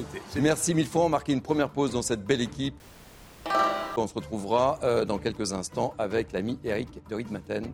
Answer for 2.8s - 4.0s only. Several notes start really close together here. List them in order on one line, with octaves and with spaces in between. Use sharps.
E3 G4 E4 G3 G#3